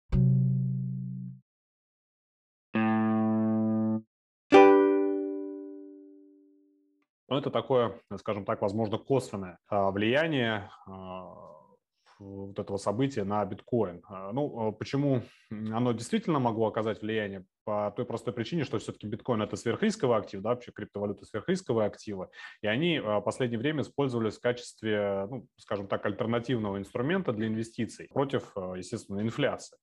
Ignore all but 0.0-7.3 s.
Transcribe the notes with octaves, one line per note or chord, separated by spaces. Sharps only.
C3 F#3
A2
D4 G4 B4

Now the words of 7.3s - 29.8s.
Но это такое, скажем так, возможно, косвенное э, влияние э, вот этого события на биткоин. А, ну, а почему оно действительно могло оказать влияние? По той простой причине, что все-таки биткоин– это сверхрисковый актив, да, вообще криптовалюта– сверхрисковые активы, и они в последнее время использовались в качестве, ну, скажем так, альтернативного инструмента для инвестиций против, естественно, инфляции.